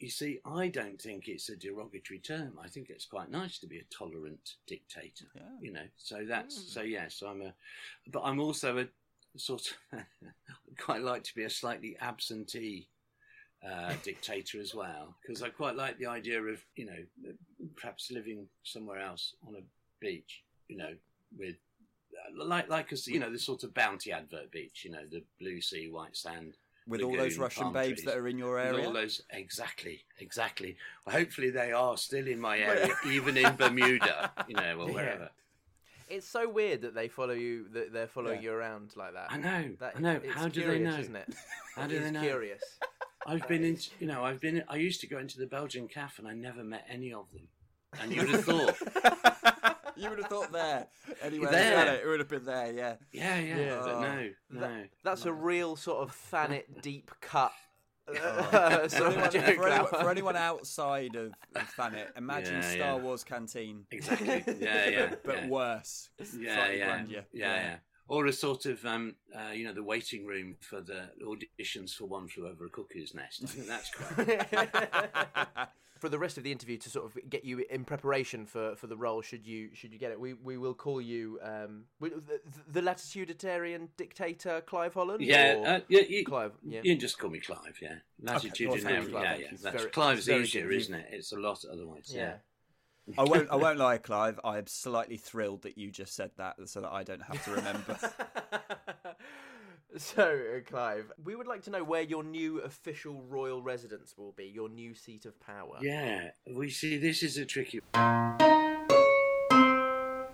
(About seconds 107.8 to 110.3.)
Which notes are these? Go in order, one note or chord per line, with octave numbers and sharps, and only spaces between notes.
A#2
D#4
C#5
C4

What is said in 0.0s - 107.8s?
You see, I don't think it's a derogatory term. I think it's quite nice to be a tolerant dictator. Yeah. You know, so that's mm. so yes, I'm a, but I'm also a sort of quite like to be a slightly absentee uh, dictator as well because I quite like the idea of you know perhaps living somewhere else on a beach you know with uh, like like a you know the sort of bounty advert beach you know the blue sea white sand With all those Russian babes trees. that are in your With area? all those exactly exactly well, hopefully they are still in my area even in Bermuda you know or wherever It's so weird that they follow you. That they're following Yeah. you around like that. I know That, I know it's how do they know Isn't it? How do they know? Curious. I've been in, you know, I've been, I used to go into the Belgian cafe and I never met any of them. And you would have thought, You would have thought there. Anyway, There. it would have been there, yeah. yeah, yeah, Yeah. but no, no. That's a real sort of Thanet deep cut. For sort anyone, for, anyone, for anyone outside of, of Thanet, imagine Yeah, Star yeah. Wars Canteen, Exactly. Yeah, yeah. but worse. yeah, yeah, yeah, yeah. or a sort of um, uh, you know the waiting room for the auditions for One Flew Over a Cuckoo's Nest. I think that's great. For the rest of the interview, to sort of get you in preparation for, for the role, should you should you get it, we we will call you um, the, the latitudinarian dictator Clive Holland. yeah, uh, yeah, you, Clive. Yeah. you can just call me Clive. Yeah, latitudinarian. Clive, yeah, yeah. That's, Very- Clive's very easier, good. isn't it? It's a lot otherwise. yeah. Yeah. I won't. I won't lie, Clive. I am slightly thrilled that you just said that, so that I don't have to remember. So, uh, Clive, we would like to know where your new official royal residence will be, your new seat of power. Yeah, we see. This is a tricky